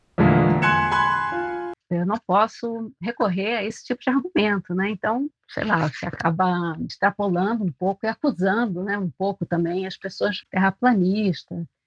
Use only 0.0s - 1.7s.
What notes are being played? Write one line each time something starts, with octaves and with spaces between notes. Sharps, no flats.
E2 A#2 D3 G#3 A#3
G#5 C6 F#6 G#6 C#7 E7
G#5 B5 C6 F#6 G#6
F4